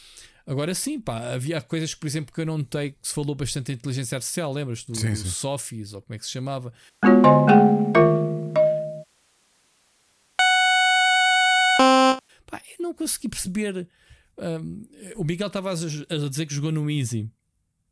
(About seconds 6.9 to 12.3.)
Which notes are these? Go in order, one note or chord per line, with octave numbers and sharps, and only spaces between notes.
G#3 B3 F4 F#4 C#5
D3 C5 D#5 G#5 C6
G#3 A3 G#4 F#5 G5
D#3 F4 A#4 E5
D#5
F#5
C4